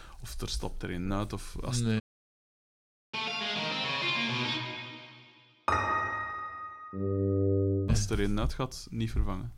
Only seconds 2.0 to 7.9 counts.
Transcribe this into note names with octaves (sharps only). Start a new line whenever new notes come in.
A3
F5
G#3
D#3
C4
C#3
F4
A#3
B2
D#4
D#6 A#6
G2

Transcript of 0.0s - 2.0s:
of er stapt er een uit, of als, Nee.